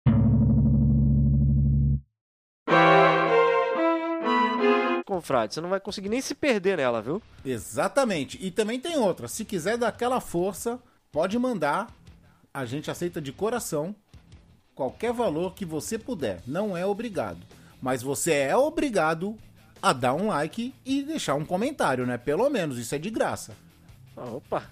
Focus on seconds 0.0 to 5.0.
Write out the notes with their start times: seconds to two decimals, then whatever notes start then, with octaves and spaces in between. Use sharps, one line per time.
0.06 C#2 A2 A#3
2.67 E3 G4 C5 C#5 F5 G5
3.25 A#4 C5 F5
3.74 E4
4.21 A3 B3 B5
4.59 B3 C4 F4 G#4